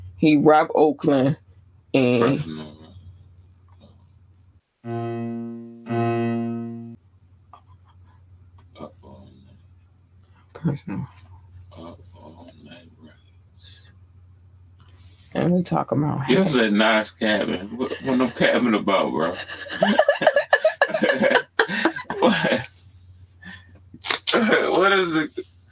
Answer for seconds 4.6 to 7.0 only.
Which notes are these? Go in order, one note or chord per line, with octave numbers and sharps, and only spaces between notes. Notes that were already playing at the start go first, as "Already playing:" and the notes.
A#2
A#2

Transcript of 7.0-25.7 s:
Up all personal. Up all night. records. And we talk about You him. said nice cabin. What, what no cabin about, bro? what? what is the?